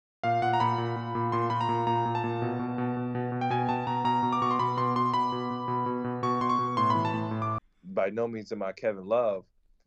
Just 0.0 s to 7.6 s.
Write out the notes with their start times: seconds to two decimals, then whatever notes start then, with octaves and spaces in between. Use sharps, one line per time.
0.24 A#2 F5
0.42 A#2 F#5
0.53 A#5
0.60 A#2 B5
0.78 A#2
0.96 A#2
1.15 A#2
1.32 A#2 C6
1.50 A#2 B5
1.61 A#5
1.69 A#2
1.87 A#2 A#5
2.05 A#2
2.15 A5
2.24 A#2
2.42 B2
2.59 B2
2.78 B2
2.97 B2
3.15 B2
3.32 B2
3.41 G5
3.50 B2 G#5
3.69 B2 A5
3.87 B2 A#5
4.04 B2 A#5
4.23 B2
4.33 D6
4.42 B2 C#6
4.51 C6
4.59 B2 B5
4.77 B2 C6
4.96 B2 C6
5.14 B2 B5
5.32 B2
5.51 B2
5.68 B2
5.86 B2
6.04 B2
6.23 B2 C#6
6.41 B2 C6
6.49 C#6
6.59 B2
6.77 A2 C6
6.90 E3 B5
7.05 A5
7.14 A2
7.31 A2
7.42 D6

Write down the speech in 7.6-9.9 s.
by no means am I Kevin Love,